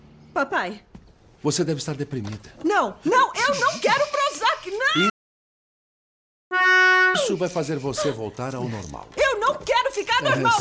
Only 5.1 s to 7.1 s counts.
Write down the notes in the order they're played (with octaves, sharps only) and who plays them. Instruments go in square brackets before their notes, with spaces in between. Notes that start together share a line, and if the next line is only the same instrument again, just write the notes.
[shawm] F#4